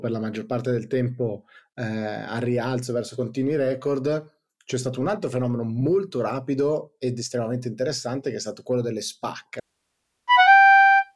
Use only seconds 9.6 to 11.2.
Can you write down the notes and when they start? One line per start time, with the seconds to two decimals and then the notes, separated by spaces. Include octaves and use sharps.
10.29 B5
10.38 F#5
10.47 G5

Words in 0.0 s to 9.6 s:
per la maggior parte del tempo eh, a rialzo verso continui record, c'è stato un altro fenomeno molto rapido ed estremamente interessante che è stato quello delle SPAC.